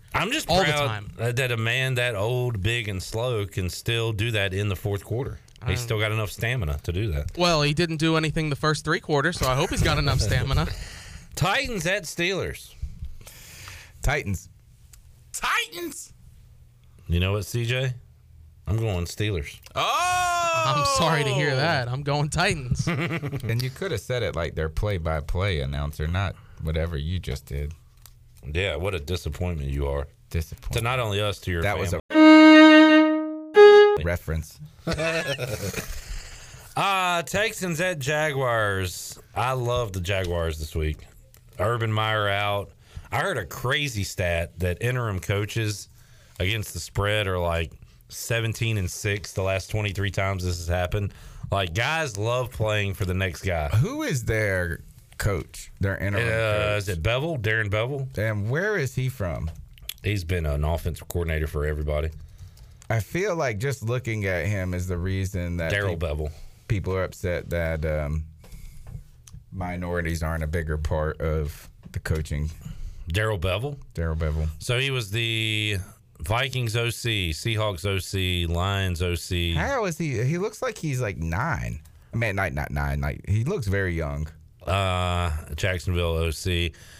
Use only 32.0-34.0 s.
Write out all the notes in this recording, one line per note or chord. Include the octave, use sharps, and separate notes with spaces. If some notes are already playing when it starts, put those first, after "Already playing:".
D#4
G#4